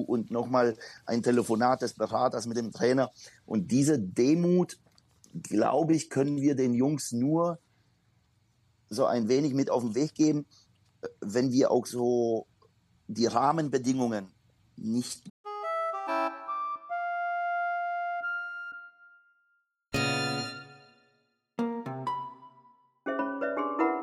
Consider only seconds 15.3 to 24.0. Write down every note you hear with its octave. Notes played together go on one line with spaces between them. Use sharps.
G#4
E5
G4
C#4 E4 G5 A5
D6
F5
F6
A#2 C#3 B3 D#5 F6 A6
A#3
C3
B5
C#4 G4 G#4 C5 E5
C#4 C#5 B5
B4 C#5 D5 E5
D4 G4 G#4 C6
E4 A#4 B4 E5 F#5 B5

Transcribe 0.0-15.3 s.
und nochmal ein Telefonat des Beraters mit dem Trainer. Und diese Demut, glaube ich, können wir den Jungs nur so ein wenig mit auf den Weg geben, wenn wir auch so die Rahmenbedingungen nicht